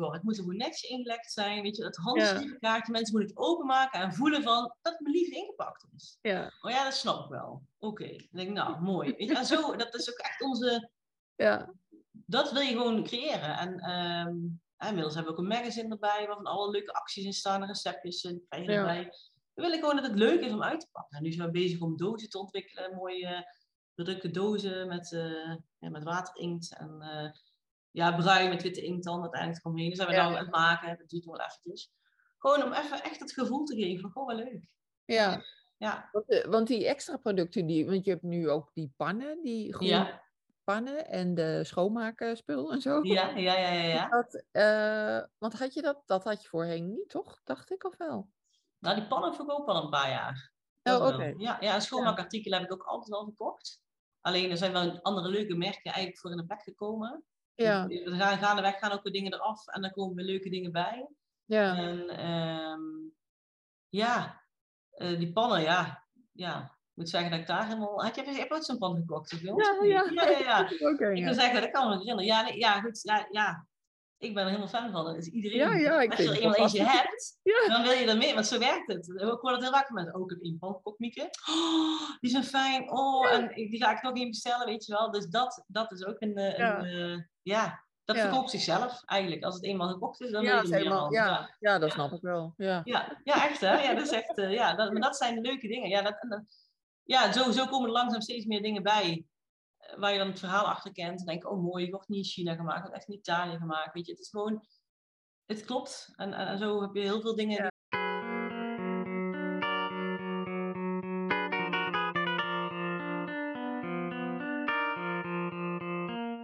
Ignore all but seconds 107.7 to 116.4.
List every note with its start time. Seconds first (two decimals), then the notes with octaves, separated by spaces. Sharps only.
107.93 F#3 G#4 B4
108.22 A#3
108.50 A#3
108.78 F#3
109.06 F#3
109.34 D4
109.62 F#3 A#4 D5
109.90 F#3
110.19 F#3
110.47 F#3
110.75 F#3
111.03 F#3
111.30 D4 G#4 B4
111.52 F#4 A#4
111.59 F3
111.73 F#4 A#4
111.87 F3
111.94 G#4 B4
112.15 F3 D5
112.27 B4
112.38 F3 A#4 D5
112.71 F3
113.00 D4
113.28 D4
113.55 B3
113.83 F3
114.11 B3
114.40 D4
114.68 D#4 A#4 D5
114.96 F3
115.24 F3
115.52 F3
115.81 F3
116.09 A#3